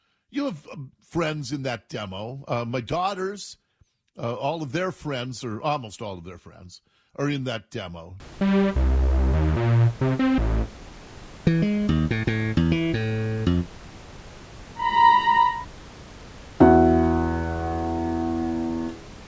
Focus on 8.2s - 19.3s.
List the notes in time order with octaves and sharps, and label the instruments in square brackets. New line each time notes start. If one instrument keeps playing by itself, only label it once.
[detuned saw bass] G3
C2
D#2
A#2
C3
C4
A1
[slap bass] E3
G#3
D#2
A2
A2
E2
E3
A2
F2
[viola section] A#5 B5
[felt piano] E2 F#4 E5 F#5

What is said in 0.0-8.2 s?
you have uh, friends in that demo. Uh, my daughters, uh, all of their friends, or almost all of their friends, are in that demo.